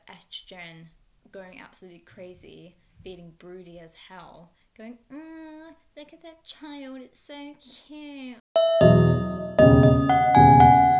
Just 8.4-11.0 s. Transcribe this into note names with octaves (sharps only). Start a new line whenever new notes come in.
E5
E2 B2 F#3 D#5
E1 D#2 C#3 D#5
D#5
F#5
E1 D#2 C#3 G#5
F#5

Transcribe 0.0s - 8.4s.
estrogen going absolutely crazy, feeling broody as hell, going, mm, look at that child, it's so cute,